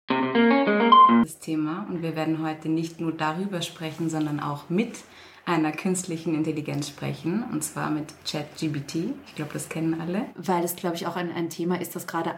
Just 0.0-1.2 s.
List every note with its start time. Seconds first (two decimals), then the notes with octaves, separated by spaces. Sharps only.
0.10 C3
0.23 C3
0.35 A#3
0.50 C#4
0.67 G#3
0.80 A#3
0.92 C6
1.09 A#2